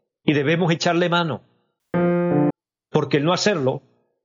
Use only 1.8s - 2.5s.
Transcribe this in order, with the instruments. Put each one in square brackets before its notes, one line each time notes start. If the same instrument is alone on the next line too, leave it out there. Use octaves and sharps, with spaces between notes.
[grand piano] F3
D3